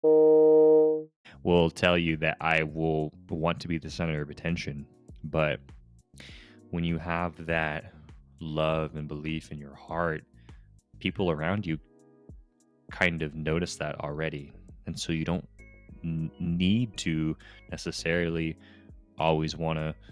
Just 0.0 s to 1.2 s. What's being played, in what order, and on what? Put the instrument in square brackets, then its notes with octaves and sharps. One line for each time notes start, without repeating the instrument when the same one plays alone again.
[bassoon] D#3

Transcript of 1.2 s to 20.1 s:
will tell you that I will want to be the center of attention, but when you have that love and belief in your heart, people around you kind of notice that already. And so you don't n- need to necessarily always want to